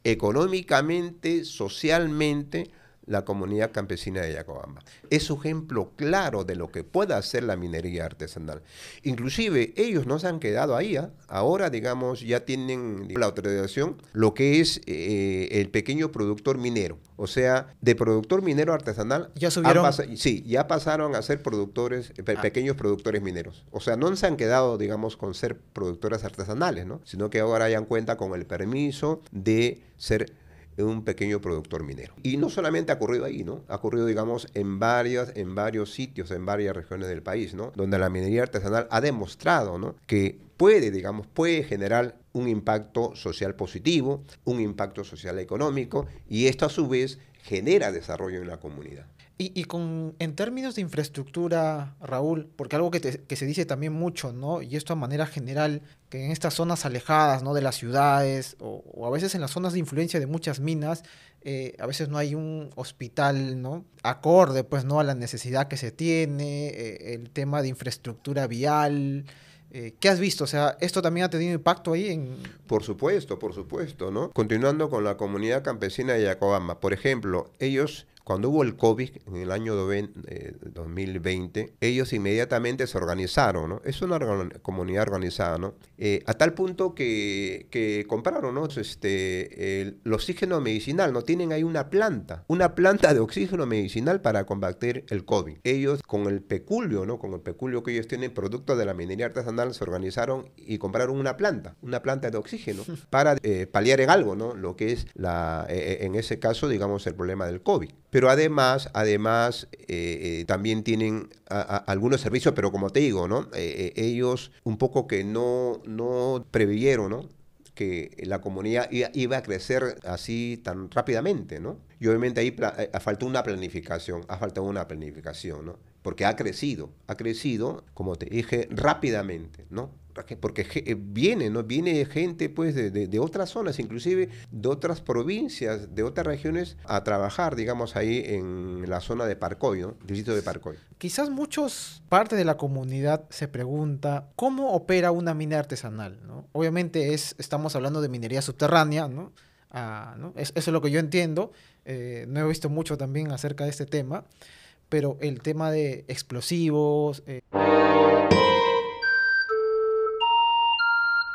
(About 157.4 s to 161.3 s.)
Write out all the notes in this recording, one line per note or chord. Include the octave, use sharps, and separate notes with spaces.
G2 D#3 D#4
A#4 C5 B5
G6
A4
A#5
F6